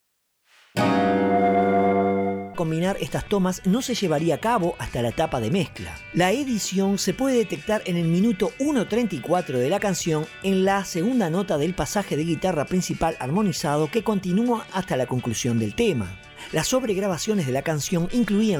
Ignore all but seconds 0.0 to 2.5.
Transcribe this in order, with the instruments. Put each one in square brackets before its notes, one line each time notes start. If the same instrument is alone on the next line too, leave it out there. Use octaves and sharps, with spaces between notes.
[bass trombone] G2 [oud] F#3 C#4 D#4 [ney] F5